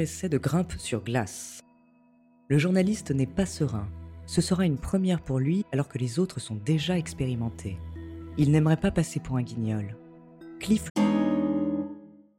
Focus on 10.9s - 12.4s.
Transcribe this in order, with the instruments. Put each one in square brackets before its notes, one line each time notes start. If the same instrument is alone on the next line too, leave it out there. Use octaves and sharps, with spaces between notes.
[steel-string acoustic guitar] E2 G#3 D4 D#4 C#5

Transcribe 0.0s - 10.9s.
essai de grimpe sur glace. Le journaliste n'est pas serein. Ce sera une première pour lui alors que les autres sont déjà expérimentés. Il n'aimerait pas passer pour un guignol. Cliff